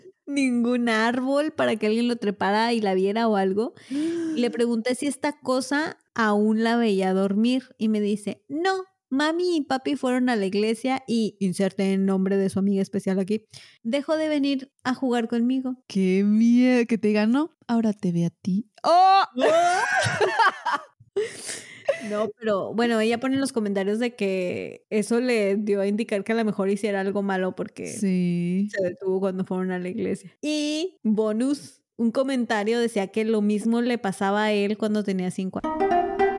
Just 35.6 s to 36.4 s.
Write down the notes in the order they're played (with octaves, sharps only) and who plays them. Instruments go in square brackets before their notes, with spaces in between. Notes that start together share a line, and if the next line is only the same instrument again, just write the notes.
[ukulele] D#4
G4
F4
G4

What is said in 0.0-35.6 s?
ningún árbol para que alguien lo trepara y la viera o algo. le pregunté si esta cosa aún la veía dormir y me dice, no, mami y papi fueron a la iglesia y, inserte el nombre de su amiga especial aquí, dejó de venir a jugar conmigo. Qué miedo que te ganó. Ahora te ve a ti. ¡Oh! No, pero bueno, ella pone en los comentarios de que eso le dio a indicar que a lo mejor hiciera algo malo porque sí. se detuvo cuando fueron a la iglesia. Y bonus, un comentario decía que lo mismo le pasaba a él cuando tenía cinco